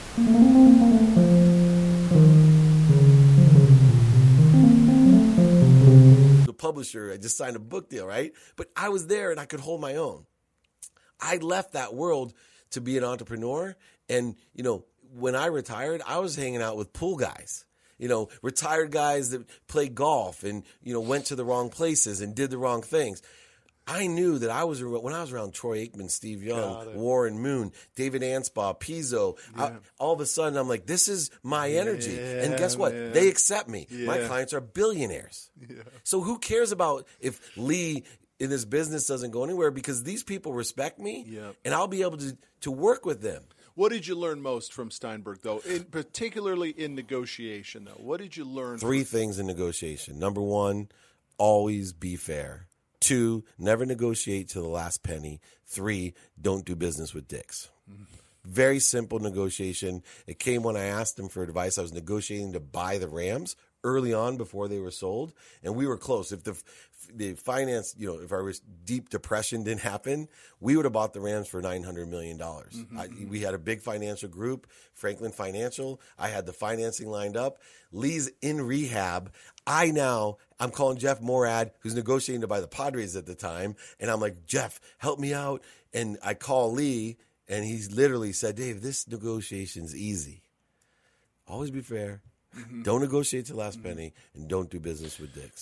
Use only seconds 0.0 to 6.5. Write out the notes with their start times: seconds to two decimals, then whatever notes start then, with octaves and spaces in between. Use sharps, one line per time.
0.18 A#3
0.27 A3
0.34 A#3
0.42 C4
0.55 C4
0.67 A#3
0.81 A#3
0.91 A3
1.17 F3
2.11 F3
2.15 D#3
2.89 C#3
3.38 F3
3.47 D#3
3.55 C#3
3.64 C3
3.89 A#2
4.14 C3
4.38 D#3
4.54 C4
4.63 A#3
4.88 C4
5.06 F#3
5.13 A3
5.38 F3
5.62 C3
5.81 C#3
5.87 C3
6.11 C#3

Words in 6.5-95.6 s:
a publisher. I just signed a book deal, right? But I was there and I could hold my own. I left that world to be an entrepreneur. And, you know, when I retired, I was hanging out with pool guys, you know, retired guys that played golf and, you know, went to the wrong places and did the wrong things. I knew that I was when I was around Troy Aikman, Steve Young, Warren Moon, David Anspaugh, Pizzo. I, all of a sudden, I'm like, this is my energy, and guess what? man. They accept me. My clients are billionaires. So who cares about if Lee in this business doesn't go anywhere because these people respect me, Yep. and I'll be able to to work with them. What did you learn most from Steinberg, though, in, particularly in negotiation? Though, what did you learn? Three things in negotiation. Number one, always be fair. Two, never negotiate to the last penny. Three, don't do business with dicks. Mm-hmm. Very simple negotiation. It came when I asked him for advice. I was negotiating to buy the Rams early on before they were sold, and we were close. If the the finance, you know, if our deep depression didn't happen, we would have bought the Rams for nine hundred million dollars. Mm-hmm. We had a big financial group, Franklin Financial. I had the financing lined up. Lee's in rehab. I now I'm calling Jeff Moorad, who's negotiating to buy the Padres at the time, and I'm like, Jeff, help me out. And I call Lee, and he's literally said, Dave, this negotiation's easy. Always be fair. Don't negotiate to the last penny, and don't do business with dicks.